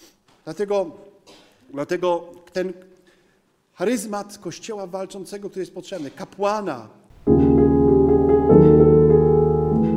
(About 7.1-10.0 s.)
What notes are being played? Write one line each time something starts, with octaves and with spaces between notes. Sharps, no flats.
D#2 C#3 F3 G#4
G#4
G4
G#4
G#4
D#2 D#3 F#3 A4
A4
G#4
E3 A3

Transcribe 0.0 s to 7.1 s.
Dlatego, dlatego ten charyzmat Kościoła walczącego, który jest potrzebny, kapłana,